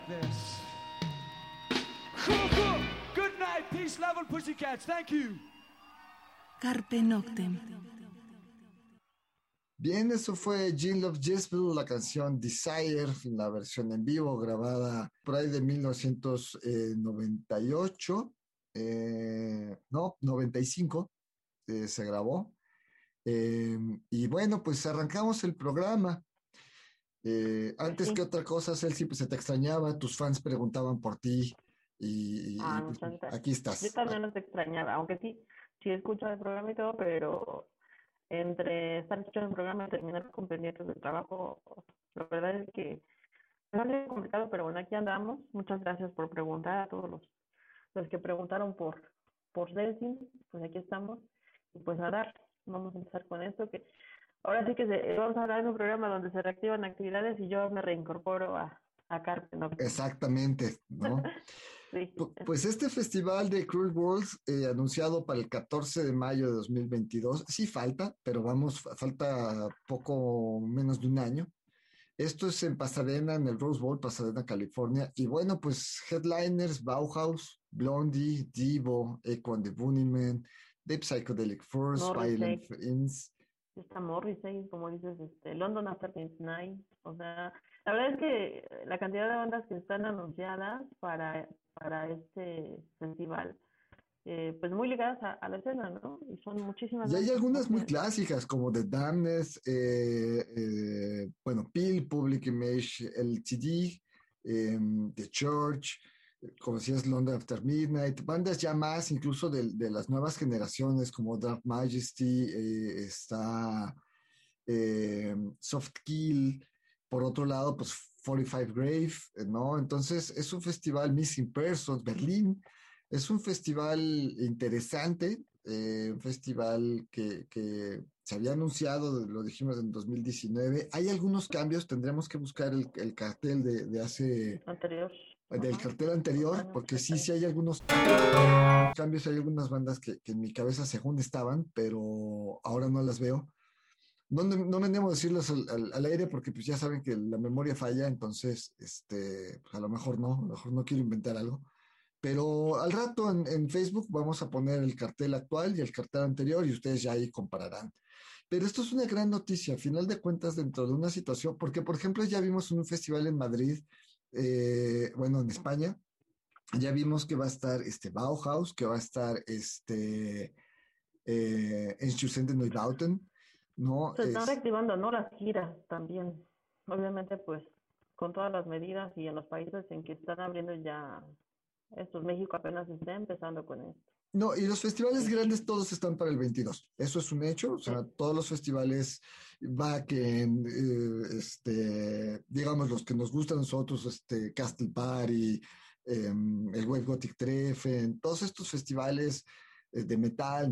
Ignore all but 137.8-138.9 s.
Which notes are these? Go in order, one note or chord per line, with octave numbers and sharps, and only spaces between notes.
A3 A#3 C#4 D4
C3 F#3 G#3 A3 D#4
G#4 A4
C#3 A3 G4 A4 C#5 D5
C#5 A#5
F5 B5